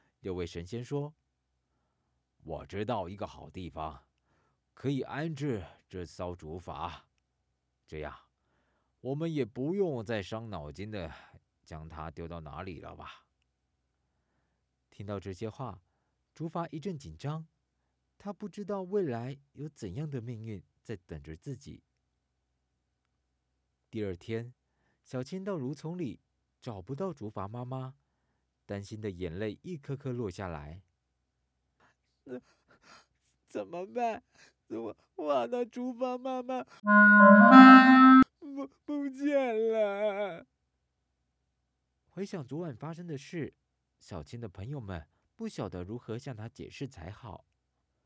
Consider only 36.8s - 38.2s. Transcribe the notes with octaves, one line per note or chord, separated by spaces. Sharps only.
G#3
G3
G#3
A#3
C4